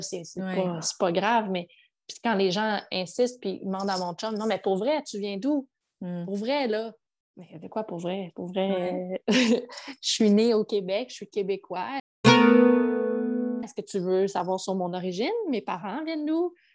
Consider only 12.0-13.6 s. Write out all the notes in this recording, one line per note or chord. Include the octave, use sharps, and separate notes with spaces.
A3 B3 A#4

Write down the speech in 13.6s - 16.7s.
Est-ce que tu veux savoir sur mon origine? Mes parents viennent d'où?